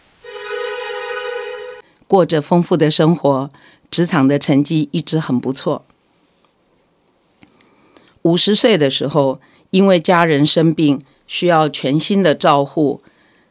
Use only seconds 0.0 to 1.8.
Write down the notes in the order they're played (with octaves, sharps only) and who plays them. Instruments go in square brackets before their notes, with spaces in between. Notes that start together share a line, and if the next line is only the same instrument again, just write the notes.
[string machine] G#4 A#4 B4 A#5 D#6 F#6